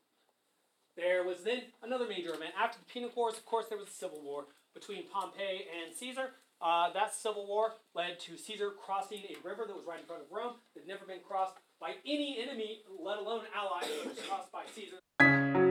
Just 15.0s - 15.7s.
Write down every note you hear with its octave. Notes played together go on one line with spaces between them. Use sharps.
C#3 G#6 B6
F#3